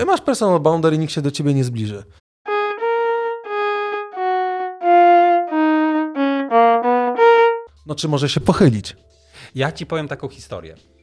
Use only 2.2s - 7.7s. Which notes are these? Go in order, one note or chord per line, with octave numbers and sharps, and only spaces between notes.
G#4
A#4
G#4
F#4
F4
D#4
C#4
A#3
B3
A#4